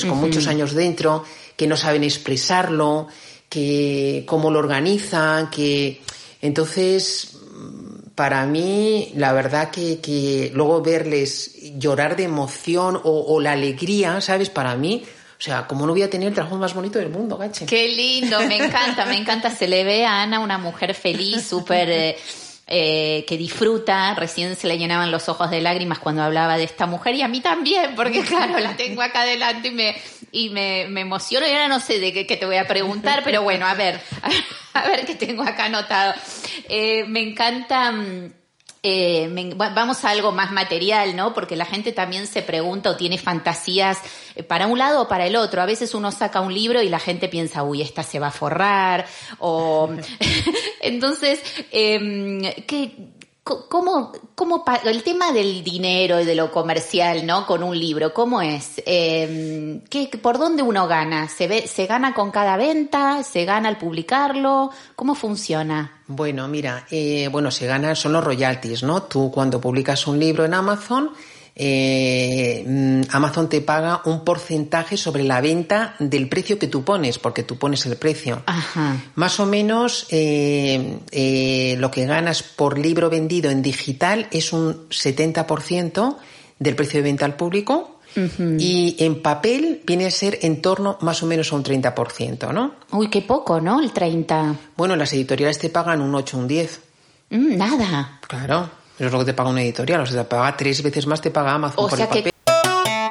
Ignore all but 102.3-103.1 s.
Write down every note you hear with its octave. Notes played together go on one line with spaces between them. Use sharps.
E4
F#4
A3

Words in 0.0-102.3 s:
Con muchos años dentro, que no saben expresarlo, que cómo lo organizan, que entonces para mí la verdad que, que luego verles llorar de emoción o, o la alegría, ¿sabes? Para mí, o sea, como no voy a tener el trabajo más bonito del mundo, gache. Qué lindo, me encanta, me encanta. Se le ve a Ana una mujer feliz, súper eh, que disfruta. Recién se le llenaban los ojos de lágrimas cuando hablaba de esta mujer y a mí también, porque claro, la tengo acá adelante y me y me, me emociono y ahora no sé de qué, te voy a preguntar, pero bueno, a ver, a ver qué tengo acá anotado. Eh, me encanta. Eh, vamos a algo más material, ¿no? Porque la gente también se pregunta o tiene fantasías eh, para un lado o para el otro. A veces uno saca un libro y la gente piensa, uy, esta se va a forrar. O entonces, eh, ¿qué, cómo, cómo el tema del dinero y de lo comercial, ¿no? Con un libro, ¿cómo es? Eh, ¿qué, ¿Por dónde uno gana? ¿Se ve, se gana con cada venta? ¿Se gana al publicarlo? ¿Cómo funciona? Bueno, mira, eh, bueno, se ganan, son los royalties, ¿no? Tú cuando publicas un libro en Amazon, eh, mm, Amazon te paga un porcentaje sobre la venta del precio que tú pones, porque tú pones el precio. Ajá. Más o menos eh, eh, lo que ganas por libro vendido en digital es un 70% del precio de venta al público y en papel viene a ser en torno más o menos a un 30%, ¿no? Uy, qué poco, ¿no? El 30. Bueno, las editoriales te pagan un 8, un 10. Mm, nada. Claro, eso es lo que te paga una editorial. O sea, te paga tres veces más, te paga Amazon O por sea el que